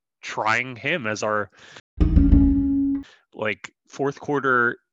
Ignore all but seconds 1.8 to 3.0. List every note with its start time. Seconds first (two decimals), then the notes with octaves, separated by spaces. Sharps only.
2.01 D#4
2.16 C#4
2.32 C#4